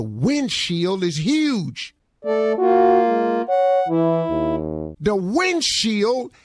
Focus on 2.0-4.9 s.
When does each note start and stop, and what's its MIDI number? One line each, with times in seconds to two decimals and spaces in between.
2.25 2.55 57
2.25 2.53 69
2.25 2.53 74
2.58 3.42 58
2.58 3.42 65
2.58 2.99 66
3.07 3.38 56
3.49 3.81 73
3.49 3.88 78
3.88 4.22 52
3.88 4.56 64
4.30 4.92 39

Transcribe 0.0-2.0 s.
windshield is huge.